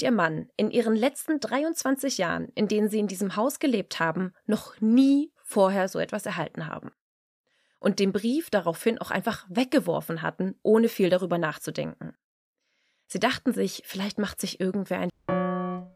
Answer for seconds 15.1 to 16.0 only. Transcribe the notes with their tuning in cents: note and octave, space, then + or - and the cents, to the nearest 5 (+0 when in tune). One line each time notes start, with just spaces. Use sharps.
F#3 -45 C#5 +35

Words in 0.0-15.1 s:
ihr Mann in ihren letzten 23 Jahren, in denen sie in diesem Haus gelebt haben, noch nie vorher so etwas erhalten haben. Und den Brief daraufhin auch einfach weggeworfen hatten, ohne viel darüber nachzudenken. Sie dachten sich, vielleicht macht sich irgendwer ein